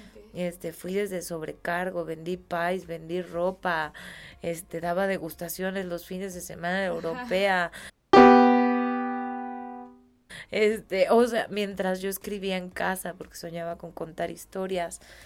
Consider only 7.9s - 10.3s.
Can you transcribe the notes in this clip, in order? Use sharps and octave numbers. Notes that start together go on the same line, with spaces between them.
B3 G4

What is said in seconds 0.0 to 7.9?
Este, fui desde sobrecargo, vendí pies, vendí ropa, este, daba degustaciones los fines de semana europea,